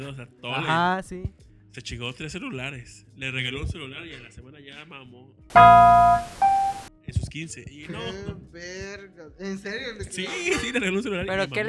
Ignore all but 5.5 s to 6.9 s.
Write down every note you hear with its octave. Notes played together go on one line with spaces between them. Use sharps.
A#1 F5 B5 D#6 G#6
G5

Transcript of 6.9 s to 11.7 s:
en sus 15. Y no, Qué no. verga. ¿En serio? ¿De Sí, sí, le regaló un celular. ¿Pero qué mamó.